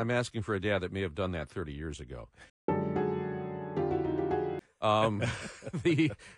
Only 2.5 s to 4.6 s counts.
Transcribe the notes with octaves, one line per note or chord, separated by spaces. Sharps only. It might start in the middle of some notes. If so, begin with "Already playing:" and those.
F#2 D3 F3 G#3 G4 A4
F#4 G#4
F2 D3 F3 F4 G4
E4 F#4
D#4 F4
F4 G4
F#4 G#4